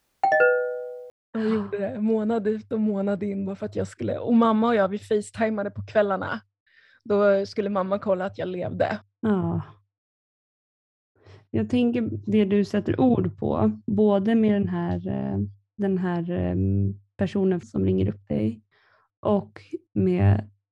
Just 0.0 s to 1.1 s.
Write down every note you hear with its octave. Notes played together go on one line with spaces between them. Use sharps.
G5
D#5
B4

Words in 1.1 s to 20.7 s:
De gjorde det månad ut och månad in bara för att jag skulle, och mamma och jag vi facetimade på kvällarna. Då skulle mamma kolla att jag levde. Ja. Jag tänker det du sätter ord på, både med den här, eh, den här eh, personen som ringer upp dig och med